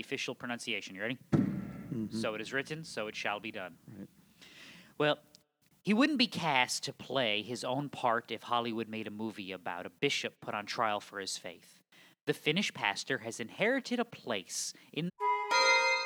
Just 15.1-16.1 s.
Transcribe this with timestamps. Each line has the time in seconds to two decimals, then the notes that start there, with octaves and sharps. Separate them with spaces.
15.20 G#4 B5
15.51 A#4 C5 D#6 C7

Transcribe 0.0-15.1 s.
official pronunciation. You ready? Mm-hmm. So it is written, so it shall be done. Right. Well, he wouldn't be cast to play his own part if Hollywood made a movie about a bishop put on trial for his faith. The Finnish pastor has inherited a place in